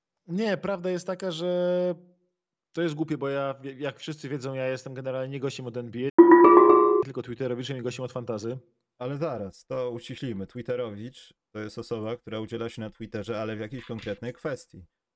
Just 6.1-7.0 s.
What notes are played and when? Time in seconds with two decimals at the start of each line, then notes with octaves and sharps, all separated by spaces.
6.18 F4
6.32 F4
6.44 G#4
6.57 F#4
6.70 G#4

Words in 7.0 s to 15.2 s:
tylko Twitterowiczem i gościem od fantazy. Ale zaraz, to uściślimy. Twitterowicz to jest osoba, która udziela się na Twitterze, ale w jakiejś konkretnej kwestii.